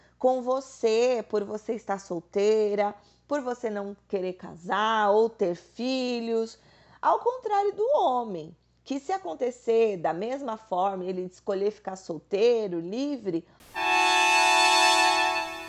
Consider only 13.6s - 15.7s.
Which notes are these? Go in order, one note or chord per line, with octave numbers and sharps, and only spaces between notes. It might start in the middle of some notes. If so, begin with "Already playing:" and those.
E4 F#4 G#5 A5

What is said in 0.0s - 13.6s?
com você, por você estar solteira, por você não querer casar ou ter filhos. Ao contrário do homem, que se acontecer da mesma forma, ele escolher ficar solteiro, livre,